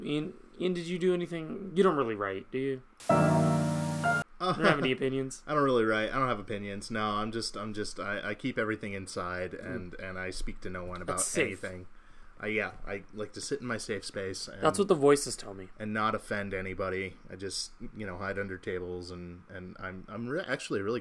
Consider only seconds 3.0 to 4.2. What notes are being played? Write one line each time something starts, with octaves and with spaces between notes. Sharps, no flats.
G2 D#3 F#3 A#3 D4 E5 E6
F5 F6